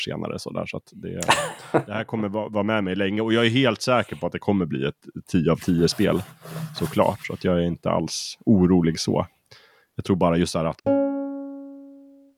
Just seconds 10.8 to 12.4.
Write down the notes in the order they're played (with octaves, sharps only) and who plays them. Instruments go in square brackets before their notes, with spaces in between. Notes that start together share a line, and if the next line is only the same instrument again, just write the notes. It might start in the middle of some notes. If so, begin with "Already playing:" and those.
[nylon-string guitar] C#4